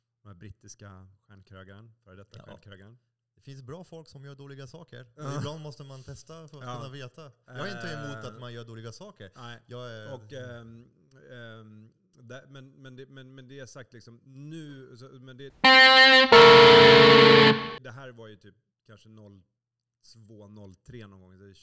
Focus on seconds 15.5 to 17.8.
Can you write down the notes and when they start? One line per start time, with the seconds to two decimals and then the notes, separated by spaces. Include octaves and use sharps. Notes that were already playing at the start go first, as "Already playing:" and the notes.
15.65 C4
16.32 C#3 A3 A#4 E6